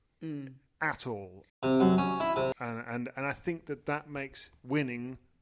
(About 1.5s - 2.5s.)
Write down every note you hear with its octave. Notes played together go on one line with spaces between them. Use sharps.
C3
F#2
C#4
E4
C3